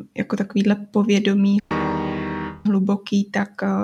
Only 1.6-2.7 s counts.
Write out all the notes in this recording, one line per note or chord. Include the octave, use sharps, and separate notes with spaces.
E2 D#3 G3 A#5 C#6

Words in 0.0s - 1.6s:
jako takovýhle povědomí